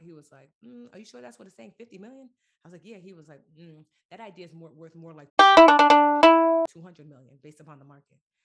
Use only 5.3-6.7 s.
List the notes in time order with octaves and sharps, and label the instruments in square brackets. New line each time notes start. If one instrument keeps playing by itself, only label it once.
[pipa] G4
E4
D4
D4
D4
E4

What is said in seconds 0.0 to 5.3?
He was like, mm, "Are you sure that's what it's saying? 50 million?" I was like, "Yeah." He was like, mm, "That idea is more worth more like